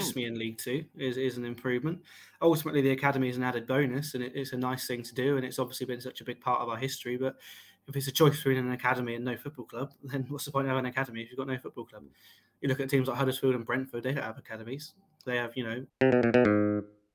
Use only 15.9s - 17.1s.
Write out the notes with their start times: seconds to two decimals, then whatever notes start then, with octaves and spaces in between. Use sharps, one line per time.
16.01 C3
16.12 B2
16.23 A#2
16.34 B2
16.45 G#2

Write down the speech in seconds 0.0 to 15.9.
Isthmian League Two is, is an improvement. Ultimately, the academy is an added bonus, and it, it's a nice thing to do. And it's obviously been such a big part of our history. But if it's a choice between an academy and no football club, then what's the point of having an academy if you've got no football club? You look at teams like Huddersfield and Brentford; they don't have academies. They have, you know,